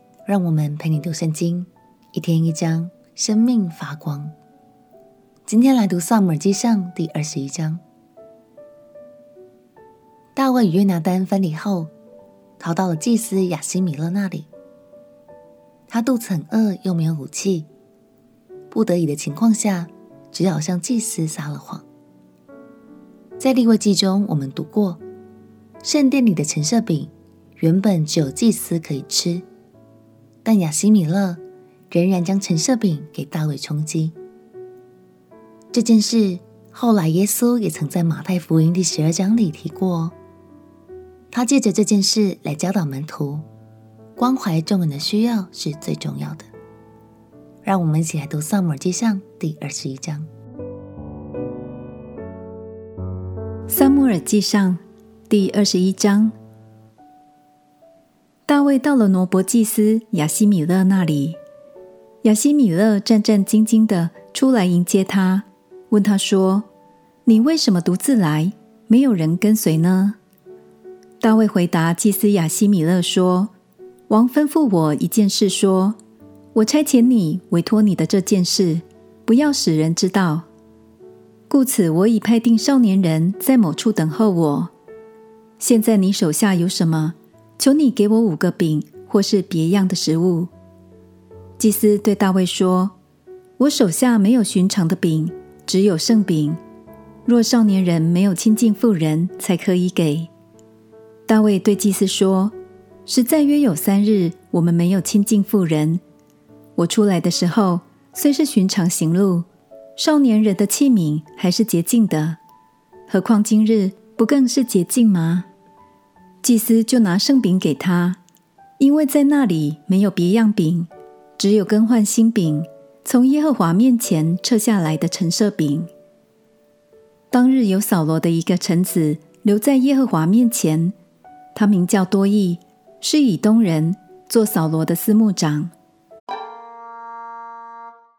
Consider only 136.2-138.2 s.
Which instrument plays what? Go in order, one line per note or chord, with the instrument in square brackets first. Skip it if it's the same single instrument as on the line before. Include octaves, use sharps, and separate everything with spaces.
[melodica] A#3 [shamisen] A4 G5 B5